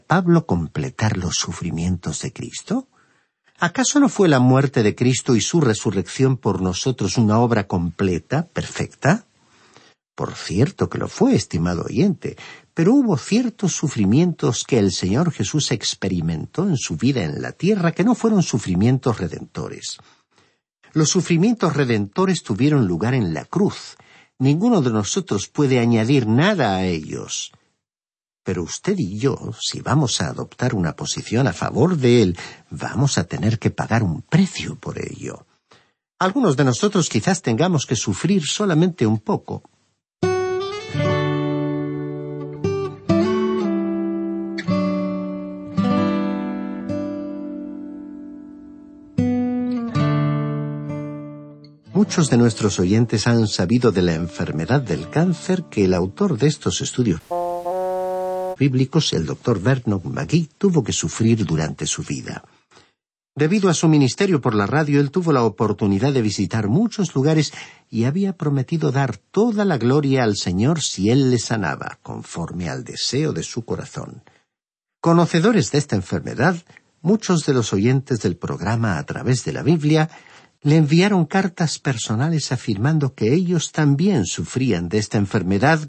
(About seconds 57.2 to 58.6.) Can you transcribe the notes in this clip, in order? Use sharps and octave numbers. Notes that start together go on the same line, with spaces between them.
F3
F3
F#3